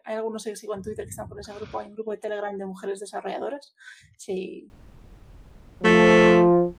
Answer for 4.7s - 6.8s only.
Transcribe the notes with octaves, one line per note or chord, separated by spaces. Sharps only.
F3 A3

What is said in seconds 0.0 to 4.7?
hay algunos que sigo en Twitter que están por ese grupo, hay un grupo de Telegram de mujeres desarrolladoras. Si,